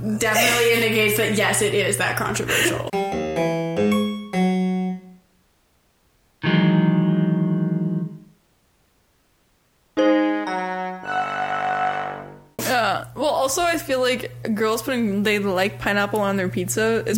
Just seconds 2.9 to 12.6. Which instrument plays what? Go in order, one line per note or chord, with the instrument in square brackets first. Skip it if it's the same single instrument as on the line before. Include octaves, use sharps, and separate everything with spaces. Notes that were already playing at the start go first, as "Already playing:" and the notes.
[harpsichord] G3
D#2
E3
G#2
C#6
F#3
[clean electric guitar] D#3 E3 F#3 G#3
[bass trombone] G#3 [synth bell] D#4 G#4 C5
[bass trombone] F#3 [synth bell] A#5
[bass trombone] G1 [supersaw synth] F#5 E6 F#6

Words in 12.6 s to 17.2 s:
Uh, well, also, I feel like girls putting they like pineapple on their pizza is